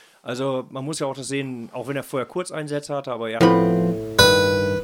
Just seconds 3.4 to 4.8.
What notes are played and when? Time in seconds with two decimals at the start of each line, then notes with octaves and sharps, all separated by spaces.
3.41 A2 F3 B3 C4 B5
4.19 G2 D#3 B4